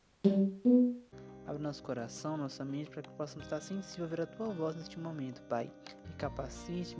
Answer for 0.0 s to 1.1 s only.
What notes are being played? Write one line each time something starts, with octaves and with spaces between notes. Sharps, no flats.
G3
B3